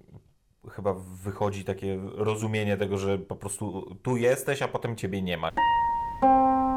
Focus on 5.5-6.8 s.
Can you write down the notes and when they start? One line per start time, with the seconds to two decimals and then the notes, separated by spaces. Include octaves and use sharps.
5.57 A#5
6.22 C4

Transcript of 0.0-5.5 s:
chyba wychodzi takie rozumienie tego, że po prostu tu jesteś, a potem ciebie nie ma.